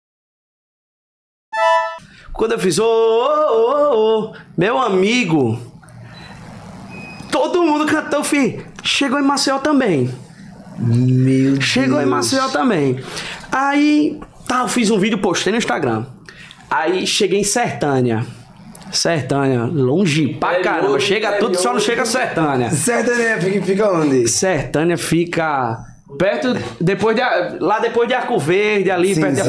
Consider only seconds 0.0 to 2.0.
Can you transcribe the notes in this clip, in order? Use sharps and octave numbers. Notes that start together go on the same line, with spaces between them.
E5 A5 B5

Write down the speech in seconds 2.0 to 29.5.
Quando eu fiz, ô, ô, ô, ô, meu amigo, todo mundo cantou, filho. Chegou em Maceió também. Meu Chegou em. Maceió também. Aí, tá, eu fiz um vídeo, postei no Instagram. Aí cheguei em Sertânia. Sertânia, longe pra Interior, caramba. Chega tudo, só não chega. Sertânia. Certo, né? Fica, fica onde? Sertânia fica perto, depois de, lá depois de Arco Verde, ali, Sim, perto de sim.